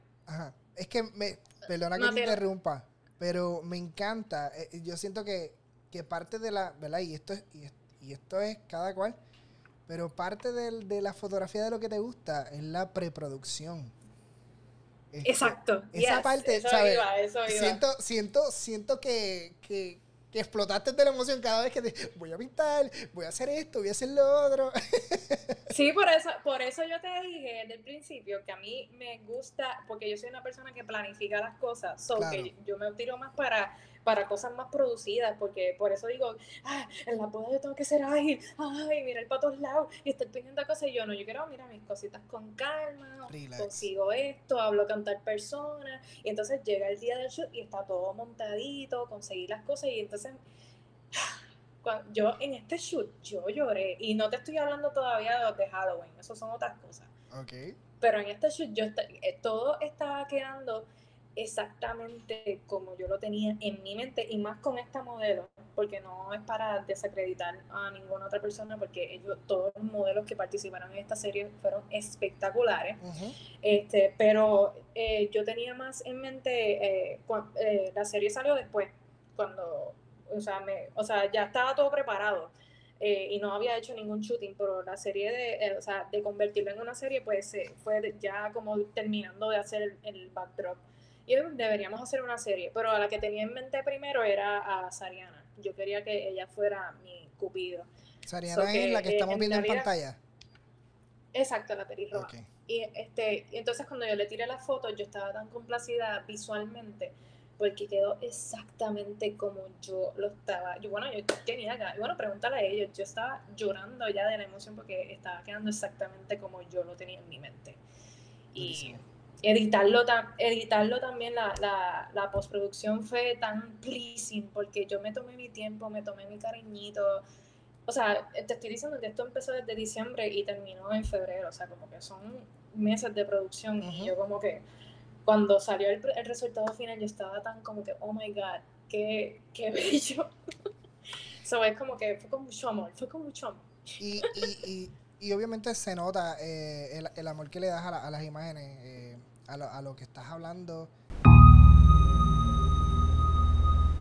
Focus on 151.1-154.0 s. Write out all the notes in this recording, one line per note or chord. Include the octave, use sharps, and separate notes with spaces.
A#1 D#2 D#6